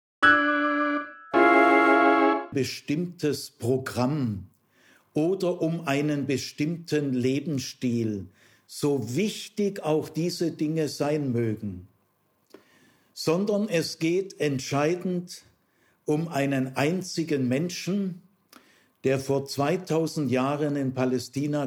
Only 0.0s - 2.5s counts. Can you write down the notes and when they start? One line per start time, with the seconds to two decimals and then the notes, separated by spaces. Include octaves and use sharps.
0.23 D4 E6 F#6 G#6
1.34 C#4 E4 F4 G#4 A#4 E5 F5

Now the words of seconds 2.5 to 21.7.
bestimmtes Programm oder um einen bestimmten Lebensstil, so wichtig auch diese Dinge sein mögen, sondern es geht entscheidend um einen einzigen Menschen, der vor 2000 Jahren in Palästina